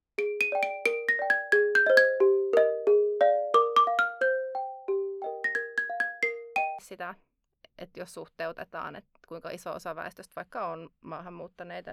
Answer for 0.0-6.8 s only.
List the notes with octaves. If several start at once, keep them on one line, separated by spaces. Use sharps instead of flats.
G#4 D7
D#7
D5 G5
D7
A#4 D7
A#6
D5 G5
G#6
G#4 G#6
G6
C5 D#5
G#6
G4
A#4 D#5
G#4
D5 F5
A#4 D6
D6
F5
F6
C5 G6
G5
G4
A#4 D#5 G5
A#6
A#4 G#6
G#6
F5
G#6
A#4 C7
D#5 G5 D#7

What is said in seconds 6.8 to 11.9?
sitä, että jos suhteutetaan, että kuinka iso osa väestöstä vaikka on maahanmuuttaneita,